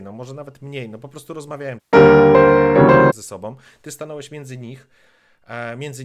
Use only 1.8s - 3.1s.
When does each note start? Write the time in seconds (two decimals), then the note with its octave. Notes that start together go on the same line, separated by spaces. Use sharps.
1.93 D#2 D3 G3 A#3 A#4
2.35 C5
2.75 D2 C#3 E3 G3 A#3 C#5
2.89 C5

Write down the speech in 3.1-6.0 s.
ze sobą. Ty stanąłeś między nich, e, między